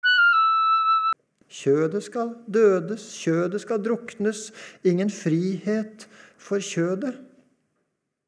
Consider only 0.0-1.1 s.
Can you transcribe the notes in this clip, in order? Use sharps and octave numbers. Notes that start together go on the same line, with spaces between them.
F#6
F6
E6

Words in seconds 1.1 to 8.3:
Kjødet skal dødes, kjødet skal druknes. Ingen frihet for kjødet.